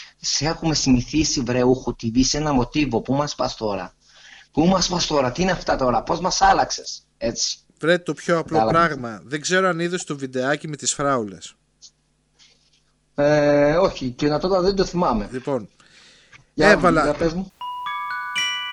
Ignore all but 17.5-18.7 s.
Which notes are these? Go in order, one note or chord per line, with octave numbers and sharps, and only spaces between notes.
B5
D6 G#6 C#7
F#6
B6 D7 F#7